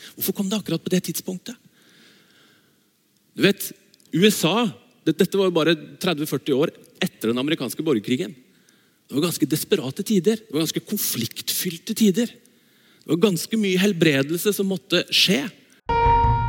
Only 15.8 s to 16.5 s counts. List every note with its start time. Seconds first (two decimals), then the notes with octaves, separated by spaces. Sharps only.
15.89 D3 A#4
16.06 C3
16.24 A#2